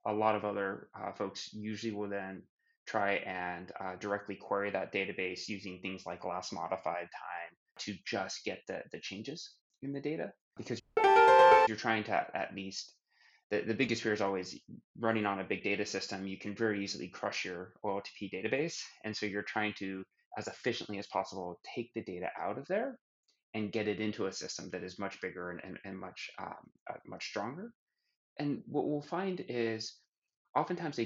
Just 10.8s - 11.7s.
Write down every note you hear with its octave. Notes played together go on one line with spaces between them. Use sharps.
A4
G4 A5
A#4
C5
C5
A4